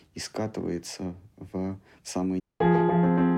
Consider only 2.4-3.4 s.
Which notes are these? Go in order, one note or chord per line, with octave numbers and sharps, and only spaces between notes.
F3 G#4
F3
F3
C4
C4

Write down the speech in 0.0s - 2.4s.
и скатывается в самое